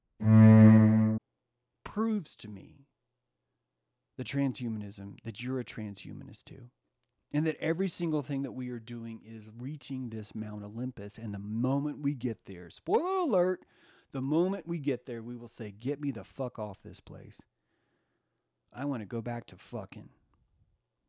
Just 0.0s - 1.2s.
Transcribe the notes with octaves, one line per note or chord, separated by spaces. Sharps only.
A2